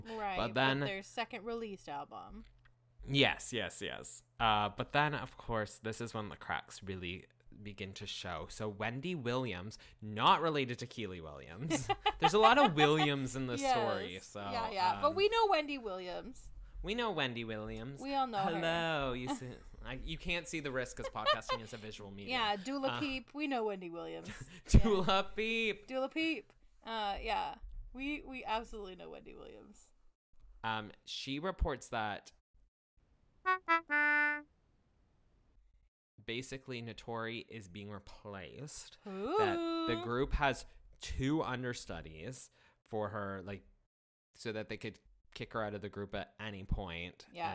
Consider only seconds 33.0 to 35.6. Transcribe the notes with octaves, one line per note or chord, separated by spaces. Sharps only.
F#4
E4
D4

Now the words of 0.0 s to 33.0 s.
Right. But then their second released album. Yes, yes, yes. Uh, but then, of course, this is when the cracks really begin to show. So Wendy Williams, not related to Kiely Williams. There's a lot of Williams in the story. Yes. So yeah, yeah. but um, we know Wendy Williams. we know Wendy Williams. We all know her. Hello. You see, I, you can't see the risk because podcasting is a visual medium. Yeah, Dula Uh, Peep. We know Wendy Williams. Dula Peep. Dula Peep. Uh, yeah. We we absolutely know Wendy Williams. Um, she reports that